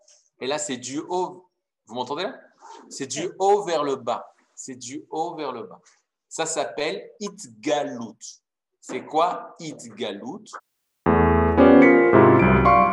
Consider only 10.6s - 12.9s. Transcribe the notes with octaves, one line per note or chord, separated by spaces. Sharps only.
E2 A3
B3 C#4 F4 G4 C5 D5
F4 A#4 B6 C#7
G#2 C3 E4 F4
C2 F#3 D7
D5 F5 C6 C#6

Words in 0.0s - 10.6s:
Et là, c'est du haut. Vous m'entendez C'est du haut vers le bas. C'est du haut vers le bas. Ça s'appelle Itgalut. C'est quoi Itgalut